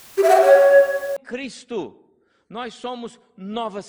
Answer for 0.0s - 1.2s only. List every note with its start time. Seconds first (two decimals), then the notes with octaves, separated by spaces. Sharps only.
0.17 G4
0.23 E5
0.29 F#5
0.35 G5
0.41 C#5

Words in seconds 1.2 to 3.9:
Cristo, nós somos novas